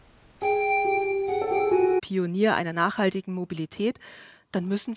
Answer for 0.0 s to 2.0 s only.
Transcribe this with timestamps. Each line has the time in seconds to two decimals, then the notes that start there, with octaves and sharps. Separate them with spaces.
0.42 G#4 G5
0.85 G4
1.27 G#4 F#5
1.41 A4
1.49 G4 G5
1.56 G#4
1.70 F#4 G#5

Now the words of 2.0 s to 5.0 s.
Pionier einer nachhaltigen Mobilität, dann müssen